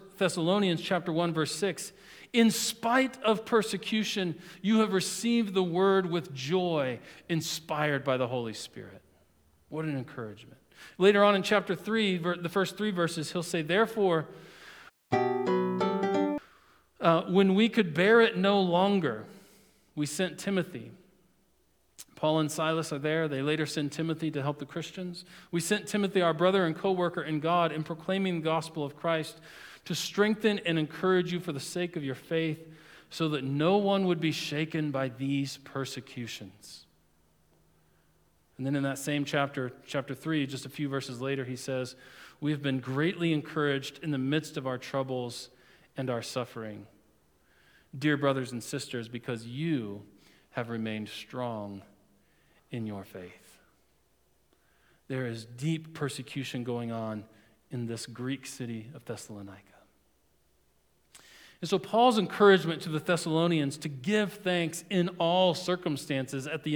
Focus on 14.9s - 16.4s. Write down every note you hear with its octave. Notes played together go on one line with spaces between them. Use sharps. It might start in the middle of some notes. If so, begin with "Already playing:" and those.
B2 G4
F#3 B4
G3 A4
G4
D4